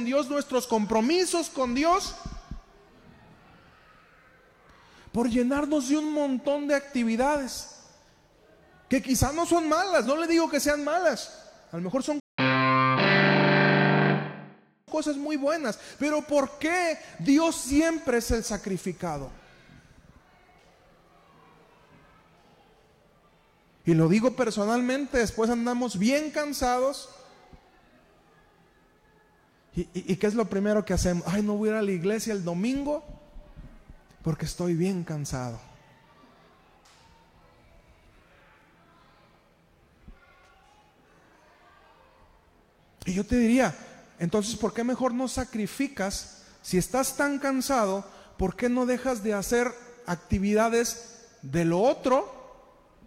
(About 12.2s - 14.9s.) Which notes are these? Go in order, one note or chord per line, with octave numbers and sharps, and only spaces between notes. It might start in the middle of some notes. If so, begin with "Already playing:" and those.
C3
D2 G3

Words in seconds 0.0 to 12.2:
Dios, nuestros compromisos con Dios, por llenarnos de un montón de actividades que quizás no son malas, no le digo que sean malas, a lo mejor son